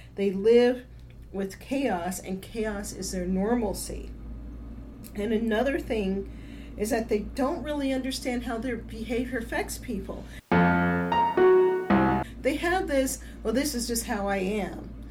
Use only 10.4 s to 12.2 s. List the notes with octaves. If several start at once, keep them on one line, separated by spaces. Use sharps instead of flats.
F2
A#5
F#4
C2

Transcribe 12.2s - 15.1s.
They have this, well, this is just how I am.